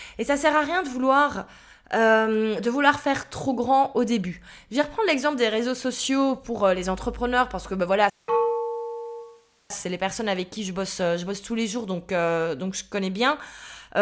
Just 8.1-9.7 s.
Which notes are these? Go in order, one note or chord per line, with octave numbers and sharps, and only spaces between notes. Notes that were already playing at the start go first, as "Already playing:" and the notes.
A#4 A5 C#6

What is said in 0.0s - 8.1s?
Et ça sert à rien de vouloir euh, de vouloir faire trop grand au début. Je vais reprendre l'exemple des réseaux sociaux pour euh, les entrepreneurs parce que ben voilà,